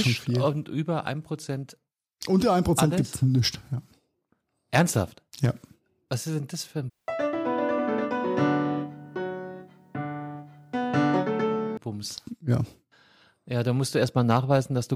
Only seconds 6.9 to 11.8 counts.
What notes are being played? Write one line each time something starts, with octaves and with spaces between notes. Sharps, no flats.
E5
D4 D5
E4 E5
B3 B4
D4 D5
D4 D5
B3 B4
A3 A4
D4 D5
B3 B4
F#3 F#4
D3 D4
F#3 F#4
D3 D4
B3
D3 D4
F#3 F#4
A3 A4
A3 A4